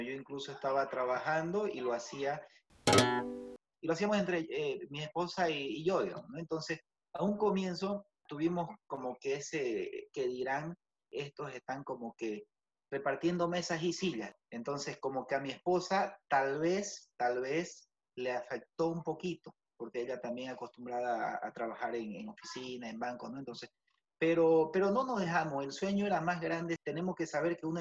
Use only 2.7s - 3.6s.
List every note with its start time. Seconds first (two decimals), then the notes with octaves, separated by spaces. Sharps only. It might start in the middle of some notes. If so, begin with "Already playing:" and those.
2.87 F#2
2.93 G2
2.98 B2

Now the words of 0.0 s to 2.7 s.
Yo incluso estaba trabajando y lo hacía,